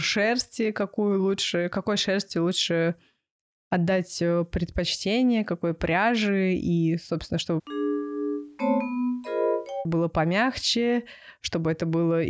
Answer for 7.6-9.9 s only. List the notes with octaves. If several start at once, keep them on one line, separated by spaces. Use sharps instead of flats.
D4 G#4
A3 B3 C4 C5 C#5 A5
B3
F4 G#4 A#4 C5 D#5 B5
C#5 G5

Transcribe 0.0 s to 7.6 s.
шерсти, какую лучше, какой шерсти лучше отдать э, предпочтение, какой пряжи, и, собственно, чтобы